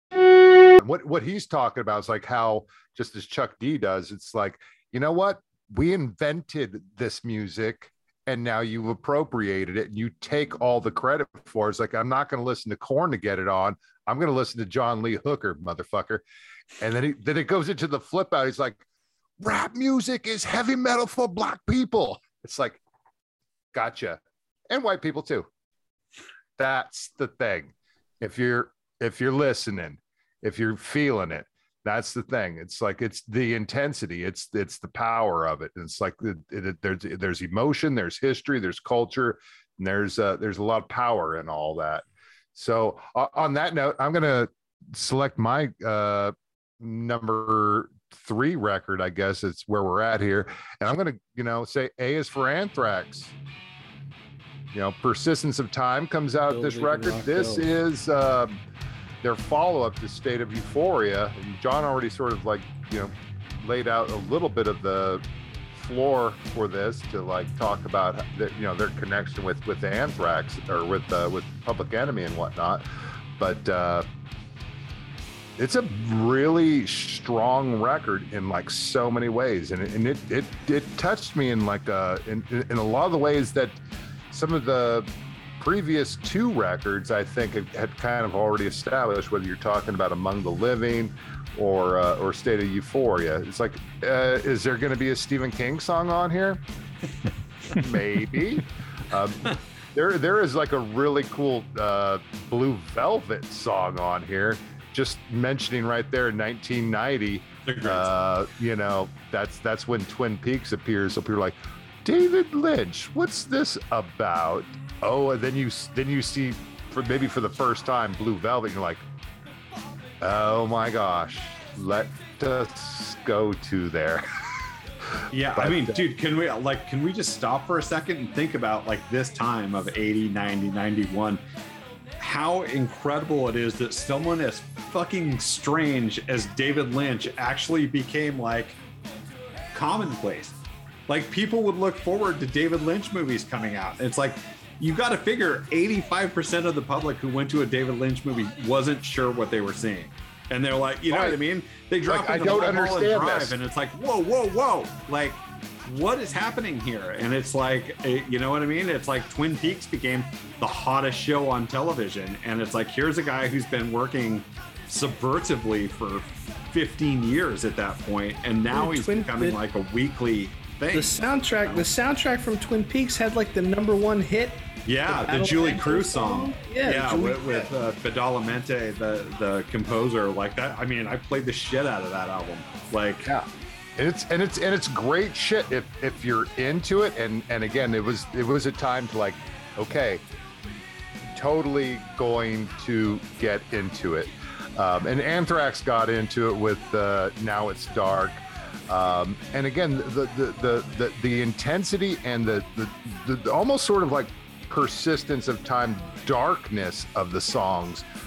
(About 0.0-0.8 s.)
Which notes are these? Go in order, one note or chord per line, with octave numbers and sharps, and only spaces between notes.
F#4